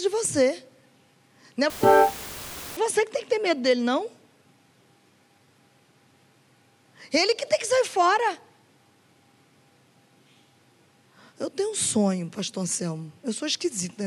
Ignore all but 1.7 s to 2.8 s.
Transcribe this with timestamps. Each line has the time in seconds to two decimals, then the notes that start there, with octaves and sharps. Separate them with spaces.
1.83 D4 G4 A4 D5 G5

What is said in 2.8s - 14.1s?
você que tem que ter medo dele, não. Ele que tem que sair fora. Eu tenho um sonho, pastor Anselmo. Eu sou esquisita,